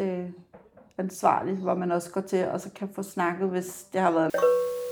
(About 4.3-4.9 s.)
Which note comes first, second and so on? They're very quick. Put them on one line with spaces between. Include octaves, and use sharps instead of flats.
C#5 C#6 B4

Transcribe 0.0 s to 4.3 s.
Øh, ansvarlig, hvor man også går til og så kan få snakket, hvis det har været